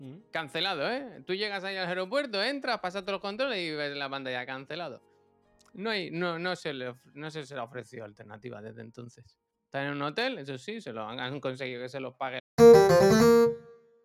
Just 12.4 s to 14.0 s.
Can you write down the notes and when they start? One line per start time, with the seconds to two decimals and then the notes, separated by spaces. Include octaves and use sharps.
12.59 A#3
12.74 G3
12.89 F3
13.00 G3
13.10 A3
13.20 A#3